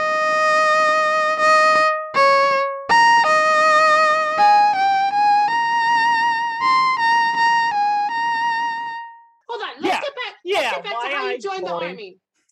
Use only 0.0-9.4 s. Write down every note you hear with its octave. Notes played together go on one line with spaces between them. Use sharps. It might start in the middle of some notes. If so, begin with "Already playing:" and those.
Already playing: D#5
D#5
C#5
A#5
D#5
G#5
G5
G#5
A#5
C6
A#5
A#5
G#5
A#5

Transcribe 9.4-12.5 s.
Hold on. Let's Yeah. get back. yeah. Let's get back why to how you joined the joined- army.